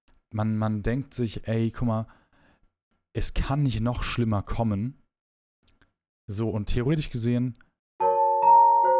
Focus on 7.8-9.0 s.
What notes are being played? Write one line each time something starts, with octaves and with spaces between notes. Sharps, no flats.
F#4 A#4 C#5 A5
A#5
F#4 C5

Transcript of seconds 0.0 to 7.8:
Man, man denkt sich, ey, guck mal, es kann nicht noch schlimmer kommen. So, und theoretisch gesehen,